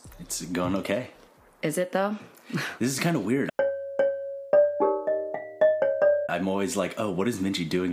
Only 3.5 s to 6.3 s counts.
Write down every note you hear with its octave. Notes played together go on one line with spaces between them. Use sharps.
C#5
C#5
D5
D#4 G4 A#4 C#5
D#5
F5
D#5
C#5
D5